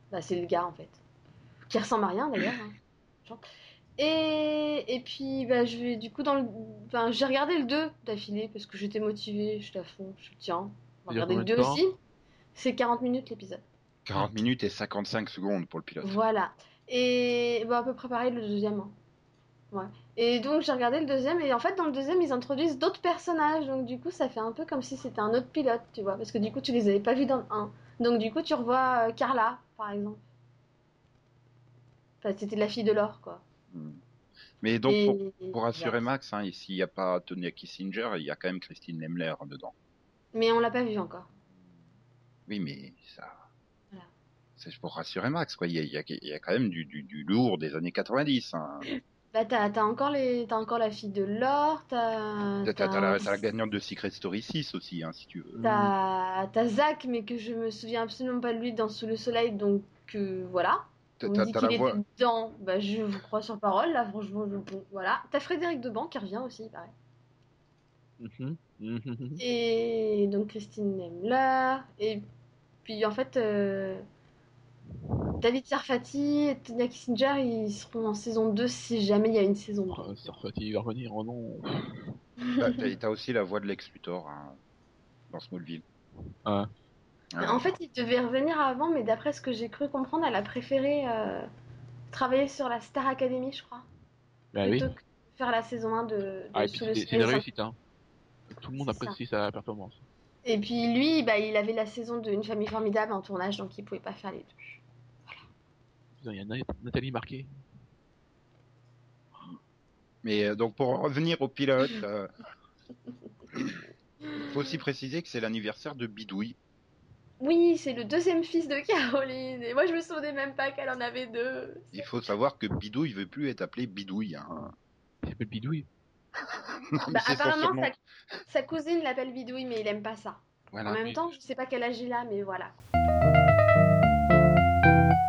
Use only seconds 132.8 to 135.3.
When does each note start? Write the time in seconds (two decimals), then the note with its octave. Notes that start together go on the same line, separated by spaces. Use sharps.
132.94 E2 F5
133.08 D#5
133.22 C3 D#3 E5
133.34 F5
133.48 G#2 E5
133.58 D#5
133.68 E5
133.75 D#3 F#3
134.03 D2 F5
134.30 D3 F3 E5
134.57 F2 F5
134.83 C3 E3 G5
135.11 F#5